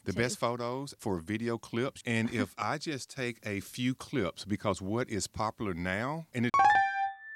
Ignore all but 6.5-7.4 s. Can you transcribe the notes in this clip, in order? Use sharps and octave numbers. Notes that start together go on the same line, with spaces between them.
C#6
G5
G#5
A6
G5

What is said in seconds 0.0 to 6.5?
the too. best photos for video clips. And if I just take a few clips, because what is popular now, and it